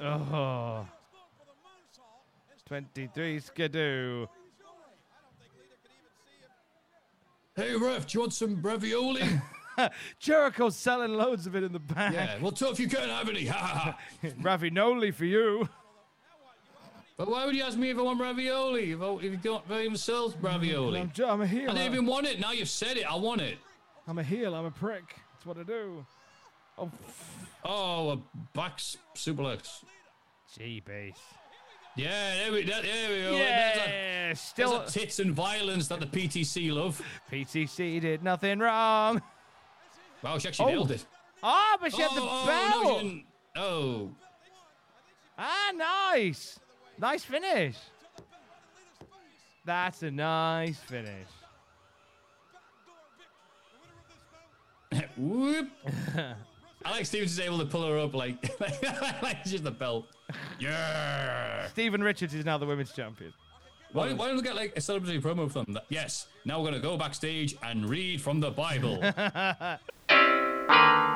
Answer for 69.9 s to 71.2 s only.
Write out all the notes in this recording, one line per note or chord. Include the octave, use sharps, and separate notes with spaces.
C4 C#4 E4 G4 D5 D#5
D3 D#3 A#3 A#4 B4